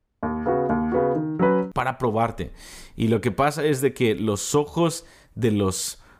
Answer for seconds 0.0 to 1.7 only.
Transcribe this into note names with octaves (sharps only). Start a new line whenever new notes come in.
D#2
C#3 B3 F#4
D#2
C#3 B3 F#4
D#3
F#3 C#4 B4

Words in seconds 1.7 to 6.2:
para probarte. Y lo que pasa es de que los ojos de los